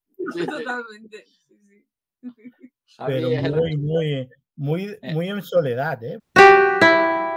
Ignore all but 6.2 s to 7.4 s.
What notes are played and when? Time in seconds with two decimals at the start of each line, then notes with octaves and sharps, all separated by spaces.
6.36 F#4 G4
6.81 E4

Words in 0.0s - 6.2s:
Totalmente. Sí, sí. Pero muy, muy, muy, muy en soledad, ¿eh?